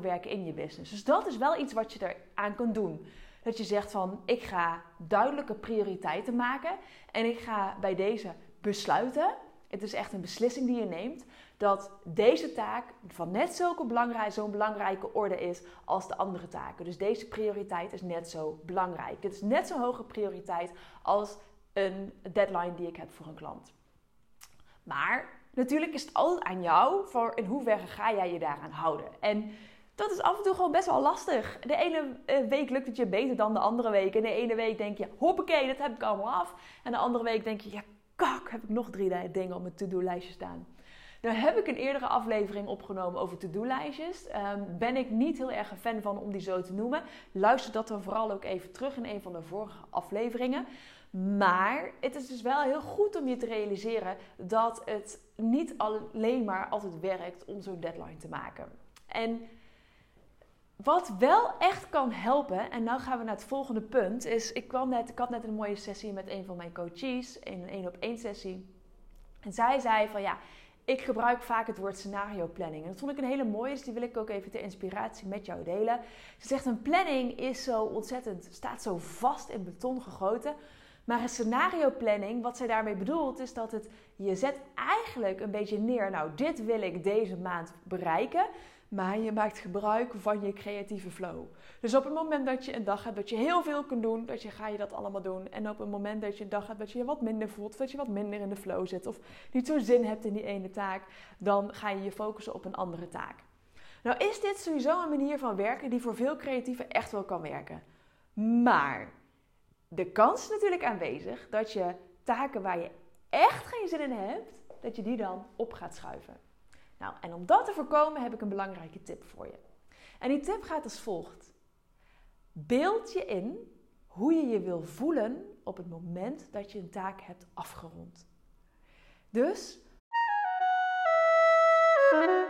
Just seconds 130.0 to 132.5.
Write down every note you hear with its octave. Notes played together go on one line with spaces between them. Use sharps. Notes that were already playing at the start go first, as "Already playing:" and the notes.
A#5
G#5
F#5
F#5
E5
C#5
D#4
E4
F#4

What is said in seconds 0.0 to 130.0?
werken in je business. Dus dat is wel iets wat je eraan kunt doen. Dat je zegt van, ik ga duidelijke prioriteiten maken en ik ga bij deze besluiten. Het is echt een beslissing die je neemt. Dat deze taak van net zulke belangrijk, zo'n belangrijke orde is als de andere taken. Dus deze prioriteit is net zo belangrijk. Het is net zo'n hoge prioriteit als een deadline die ik heb voor een klant. Maar natuurlijk is het altijd aan jou voor in hoeverre ga jij je daaraan houden. En dat is af en toe gewoon best wel lastig. De ene eh, week lukt het je beter dan de andere week. En de ene week denk je, hoppakee, dat heb ik allemaal af. En de andere week denk je, ja kak, heb ik nog drie dingen op mijn to-do-lijstje staan. Daar heb ik een eerdere aflevering opgenomen over to-do-lijstjes. Um, ben ik niet heel erg een fan van om die zo te noemen. Luister dat dan vooral ook even terug in een van de vorige afleveringen. Maar het is dus wel heel goed om je te realiseren dat het niet alleen maar altijd werkt om zo'n deadline te maken. En wat wel echt kan helpen, en nu gaan we naar het volgende punt, is ik, kwam net, ik had net een mooie sessie met een van mijn coaches, een één op één sessie. En zij zei van ja, ik gebruik vaak het woord scenario planning. En dat vond ik een hele mooie, dus die wil ik ook even ter inspiratie met jou delen. Ze zegt een planning is zo ontzettend, staat zo vast in beton gegoten. Maar een scenario planning, wat zij daarmee bedoelt, is dat het je zet eigenlijk een beetje neer. Nou, dit wil ik deze maand bereiken. Maar je maakt gebruik van je creatieve flow. Dus op het moment dat je een dag hebt dat je heel veel kunt doen, dat je, ga je dat allemaal doen. En op het moment dat je een dag hebt dat je je wat minder voelt, dat je wat minder in de flow zit of niet zo zin hebt in die ene taak, dan ga je je focussen op een andere taak. Nou is dit sowieso een manier van werken die voor veel creatieven echt wel kan werken. Maar de kans is natuurlijk aanwezig dat je taken waar je echt geen zin in hebt, dat je die dan op gaat schuiven. Nou, en om dat te voorkomen heb ik een belangrijke tip voor je. En die tip gaat als volgt. Beeld je in hoe je je wil voelen op het moment dat je een taak hebt afgerond. Dus